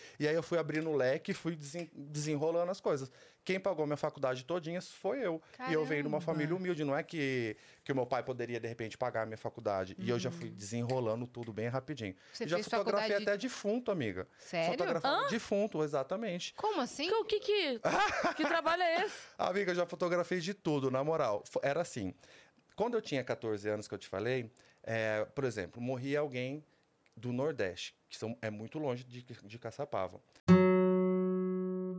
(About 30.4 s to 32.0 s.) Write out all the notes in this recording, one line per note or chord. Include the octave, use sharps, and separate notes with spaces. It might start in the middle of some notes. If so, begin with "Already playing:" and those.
F#3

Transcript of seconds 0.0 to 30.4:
E aí eu fui abrindo o leque e fui desen- desenrolando as coisas. Quem pagou minha faculdade todinha foi eu. E eu venho de uma Caramba. família humilde. Não é que, que o meu pai poderia, de repente, pagar a minha faculdade. E eu já Uhum. fui desenrolando tudo bem rapidinho. Você já fez fotografei faculdade de- até defunto, amiga. Sério? Fotografava defunto, exatamente. Como assim? Que- O que que... que trabalho é esse? Amiga, eu já fotografei de tudo, na moral. Era assim. Quando eu tinha 14 anos, que eu te falei, é, por exemplo, morria alguém do Nordeste, que são, é muito longe de, de Caçapava.